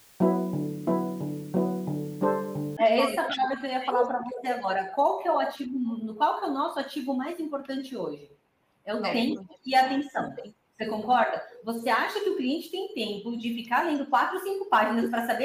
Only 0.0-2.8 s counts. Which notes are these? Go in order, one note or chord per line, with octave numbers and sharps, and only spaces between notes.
F#3 B3 E4
D3
F#3 B3 E4
D3
F#3 B3 E4
D3
G3 D4 A4 C5
D3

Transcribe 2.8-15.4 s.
É essa palavra que eu ia falar para você agora. Qual que é o ativo, qual que é o nosso ativo mais importante hoje? É o é, tempo e a atenção. Você concorda? Você acha que o cliente tem tempo de ficar lendo quatro, cinco páginas para saber